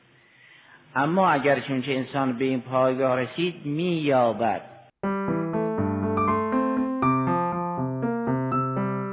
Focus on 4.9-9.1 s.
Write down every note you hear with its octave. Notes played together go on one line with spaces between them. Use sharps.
G3
E3
A3
G2
A3
D6
A3 C6
C4
C4
C3 D6
F3
F3
C3
A#3
C3
C3 E6
G3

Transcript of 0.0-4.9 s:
اما اگر چونچه انسان به این پایگاه رسید مییابد